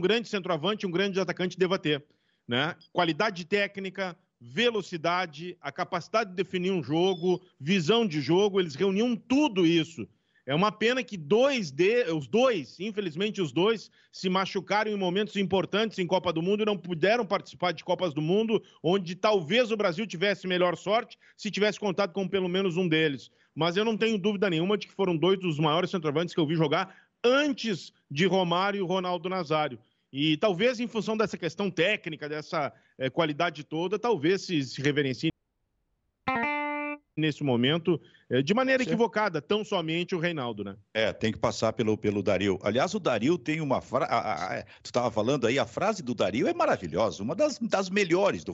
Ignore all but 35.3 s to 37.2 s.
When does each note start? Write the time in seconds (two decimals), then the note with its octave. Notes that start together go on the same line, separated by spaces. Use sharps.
36.28 C4
36.35 A#3
36.43 D4